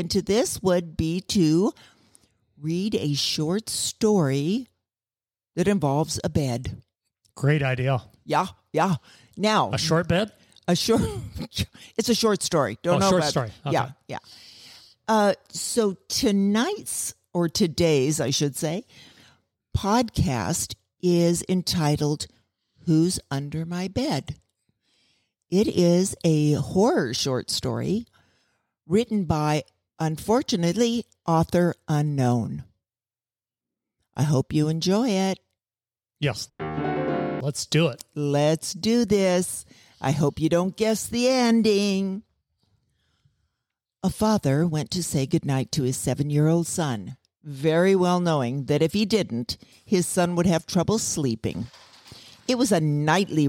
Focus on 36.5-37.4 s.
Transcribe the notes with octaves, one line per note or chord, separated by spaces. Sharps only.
D#2 G4
D3
F#4
C4
F4
G3